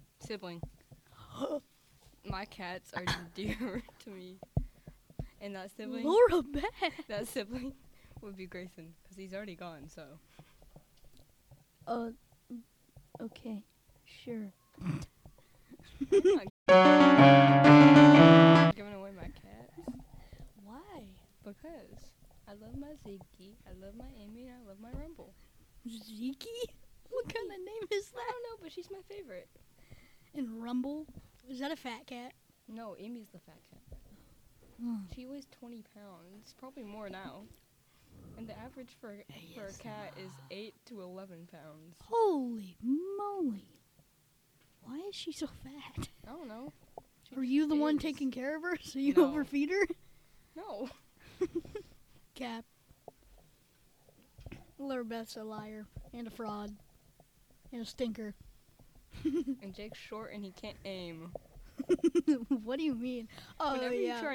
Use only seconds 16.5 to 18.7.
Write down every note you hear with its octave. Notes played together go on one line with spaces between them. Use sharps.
F#3 C#5
D4
C#4
C#3
D3 D4
C#4
D4
E3
E4